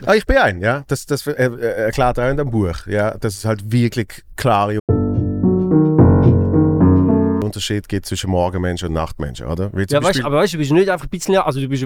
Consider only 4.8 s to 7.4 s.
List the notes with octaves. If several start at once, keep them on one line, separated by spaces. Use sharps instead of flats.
G1 A4
G1
F#3
D#3
F#1
F#1
D#3
F#2
A3